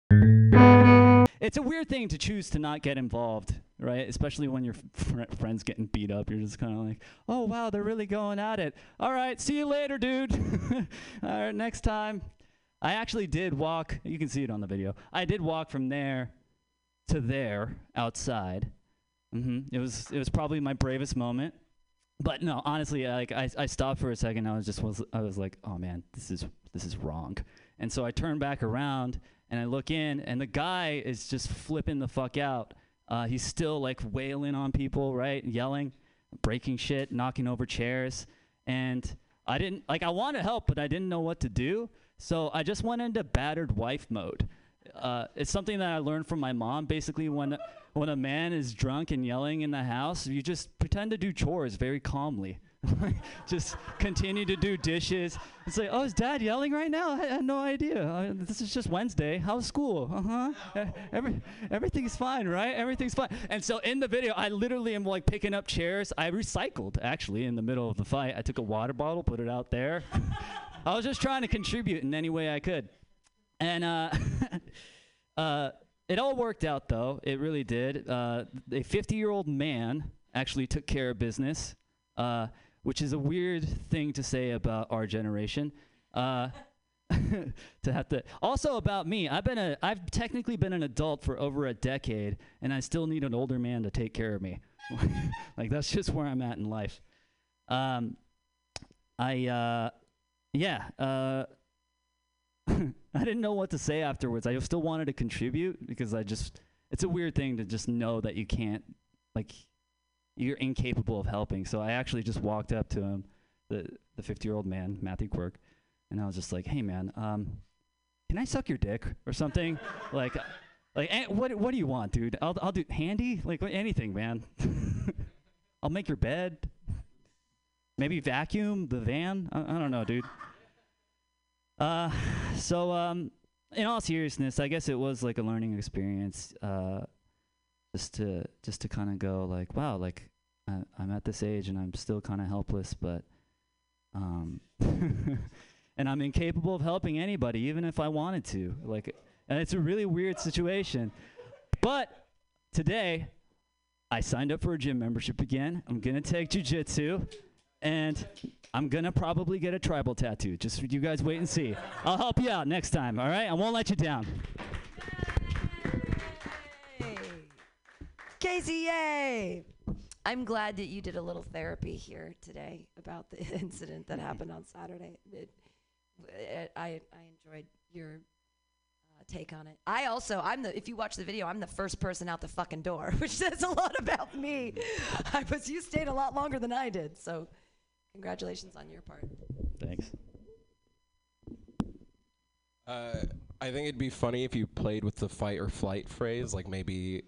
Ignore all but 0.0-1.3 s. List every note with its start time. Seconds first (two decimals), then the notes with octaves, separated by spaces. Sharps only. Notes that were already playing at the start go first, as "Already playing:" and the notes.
0.11 G#2
0.22 A2
0.53 G#2 B3
0.83 B3